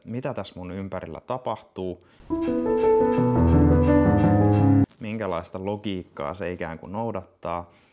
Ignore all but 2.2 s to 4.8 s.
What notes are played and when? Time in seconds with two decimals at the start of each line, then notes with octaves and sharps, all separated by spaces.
2.30 E4
2.47 B3
2.66 A4
2.83 A4
3.01 B3
3.18 B2
3.36 E2
3.53 D3
3.71 B3
3.88 D4
4.05 G#2
4.23 G#2
4.41 G#4
4.58 C#3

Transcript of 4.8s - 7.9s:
minkälaista logiikkaa se ikään kuin noudattaa,